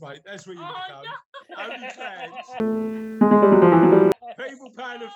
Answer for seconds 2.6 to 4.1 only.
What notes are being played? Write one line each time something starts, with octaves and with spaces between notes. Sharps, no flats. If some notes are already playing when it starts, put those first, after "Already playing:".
Already playing: A3
G#3
G#3
G3
F#3
F3
E3
F#3
G3